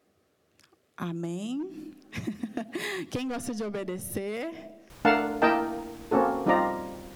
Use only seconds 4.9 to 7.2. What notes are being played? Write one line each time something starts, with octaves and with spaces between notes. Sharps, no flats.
A3 D4 A#4 F5 F#5 A5
A#3 E4 A#4 D#5 G5 A5
A#3 C4 C#4 F#4 A4
G3 C4 D#4 F4 D5 A#5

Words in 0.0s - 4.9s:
Amém? Quem gosta de obedecer?